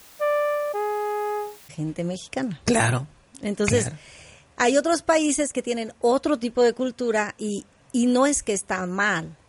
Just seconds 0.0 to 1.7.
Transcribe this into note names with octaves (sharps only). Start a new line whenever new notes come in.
D5
G#4